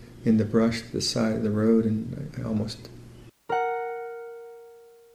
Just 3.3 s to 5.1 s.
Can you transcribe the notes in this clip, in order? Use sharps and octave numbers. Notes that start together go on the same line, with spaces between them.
A#4 F#5